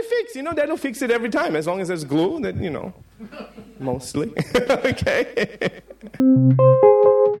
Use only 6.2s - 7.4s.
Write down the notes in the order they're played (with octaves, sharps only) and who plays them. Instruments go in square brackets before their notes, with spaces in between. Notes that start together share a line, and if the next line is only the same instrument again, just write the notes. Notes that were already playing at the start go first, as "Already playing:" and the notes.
Already playing: [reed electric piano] C4
C3
C5
G#4
C5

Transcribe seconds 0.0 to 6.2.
fix. You know, Daddy'll fix it every time. As long as there's glue, then, you know, mostly. okay?